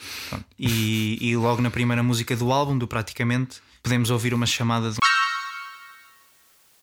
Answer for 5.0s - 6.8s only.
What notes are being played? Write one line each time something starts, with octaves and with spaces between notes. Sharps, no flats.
C#6 E6 F6 G6 A#6 C#7